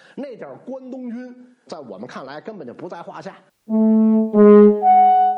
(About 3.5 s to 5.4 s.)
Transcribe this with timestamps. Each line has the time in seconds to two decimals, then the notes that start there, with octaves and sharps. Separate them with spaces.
3.70 A3
4.34 G#3
4.83 F#5